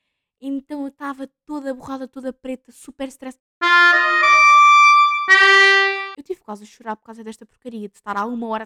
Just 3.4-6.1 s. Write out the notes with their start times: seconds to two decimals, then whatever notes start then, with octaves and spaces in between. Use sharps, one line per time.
3.62 F4
3.93 D#5
4.23 D6
5.29 G4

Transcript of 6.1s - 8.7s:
Eu tive quase a chorar por causa desta porcaria, de estar há uma hora a